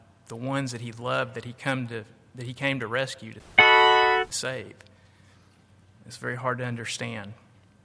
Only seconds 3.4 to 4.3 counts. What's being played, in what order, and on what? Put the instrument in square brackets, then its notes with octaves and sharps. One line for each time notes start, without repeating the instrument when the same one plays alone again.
[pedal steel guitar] F#4 A4 F#5 [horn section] D#5 B5